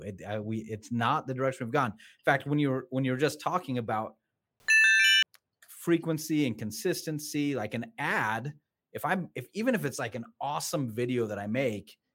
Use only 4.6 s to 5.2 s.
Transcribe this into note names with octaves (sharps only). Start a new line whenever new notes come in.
A6 E7
G6
D7 F#7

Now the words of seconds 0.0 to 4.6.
It, uh, we it's not the direction we've gone. In fact when you're when you're just talking about